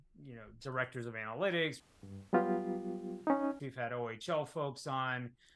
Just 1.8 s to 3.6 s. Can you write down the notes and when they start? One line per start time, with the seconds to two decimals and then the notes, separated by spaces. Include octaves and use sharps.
2.03 G2
2.33 F#3 G3 B3 F4 G4
3.27 C#4 D#4